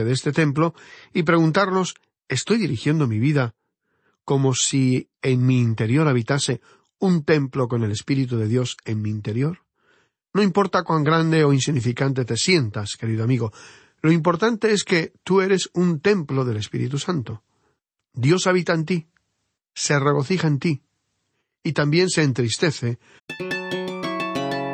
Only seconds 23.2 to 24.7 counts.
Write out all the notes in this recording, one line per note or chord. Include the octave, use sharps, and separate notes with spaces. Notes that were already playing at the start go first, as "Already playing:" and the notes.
A5
F#3
A5
F#3 C#6
D6
E4 C#6
A5
C#3 B5
A5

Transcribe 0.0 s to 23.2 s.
de este templo y preguntarnos ¿estoy dirigiendo mi vida como si en mi interior habitase un templo con el Espíritu de Dios en mi interior? No importa cuán grande o insignificante te sientas, querido amigo, lo importante es que tú eres un templo del Espíritu Santo. Dios habita en ti, se regocija en ti, y también se entristece